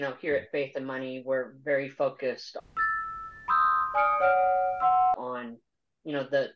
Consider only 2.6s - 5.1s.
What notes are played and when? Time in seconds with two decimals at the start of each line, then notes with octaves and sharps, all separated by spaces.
2.77 E6 A6
3.48 B5 C6 D#6 E6 G6
3.94 D5 G#5 D#6 F6 C#7 D7
4.20 C#5 F#5 F6 D7
4.80 F#5 C6 E6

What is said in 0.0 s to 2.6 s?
know, here at Faith and Money, we're very focused